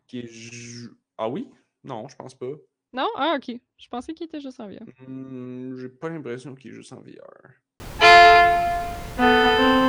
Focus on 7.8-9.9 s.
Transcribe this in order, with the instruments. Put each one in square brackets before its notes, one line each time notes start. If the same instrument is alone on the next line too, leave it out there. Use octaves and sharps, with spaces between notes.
[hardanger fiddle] F4 [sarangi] A4
[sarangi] B3 [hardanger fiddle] A4
[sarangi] C4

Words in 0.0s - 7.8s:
qui est. ju- Ah oui? Non, je pense pas. Non? Ah, ok. Je pensais qu'il était juste en VR. Hmm, J'ai pas l'impression qu'il est juste en VR.